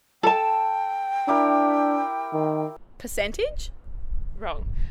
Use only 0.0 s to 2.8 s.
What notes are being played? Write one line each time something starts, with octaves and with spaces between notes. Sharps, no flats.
A4 G5 A5
D4 E4 G4 A#4
D#3